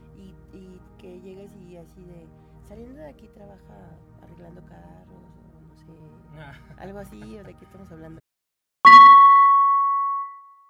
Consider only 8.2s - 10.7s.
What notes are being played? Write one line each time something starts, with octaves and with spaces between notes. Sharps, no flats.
C#6 B6